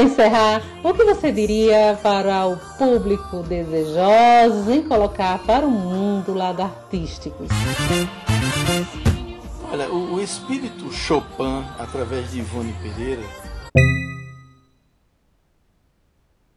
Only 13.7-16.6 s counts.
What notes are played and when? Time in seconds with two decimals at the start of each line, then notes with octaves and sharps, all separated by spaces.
13.75 E2 C3 D#6 B6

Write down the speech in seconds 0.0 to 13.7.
encerrar, o que você diria para o público desejoso em colocar para o mundo lado artístico? Olha, o, o espírito Chopin, através de Ivone Pereira,